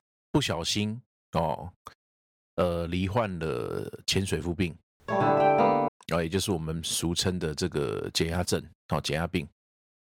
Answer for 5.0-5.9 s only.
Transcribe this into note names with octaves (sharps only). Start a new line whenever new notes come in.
G3 A3 C#5
D3 E4 G4 A4
E5 G5
A#3 B3